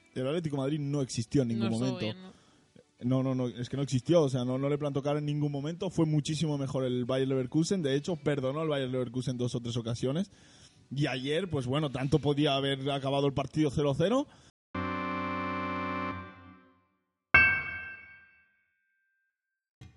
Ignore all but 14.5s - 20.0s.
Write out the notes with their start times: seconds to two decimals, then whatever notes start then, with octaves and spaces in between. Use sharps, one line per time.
14.75 F#2 C4 D4
17.34 G6 C#7 E7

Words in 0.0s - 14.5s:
el Atlético de Madrid no existió en ningún No momento. bien, ¿no? No, no, no, es que no existió, o sea, no, no le plantó cara en ningún momento. Fue muchísimo mejor el Bayer Leverkusen, de hecho, perdonó al Bayer Leverkusen dos o tres ocasiones. Y ayer, pues bueno, tanto podía haber acabado el partido 0-0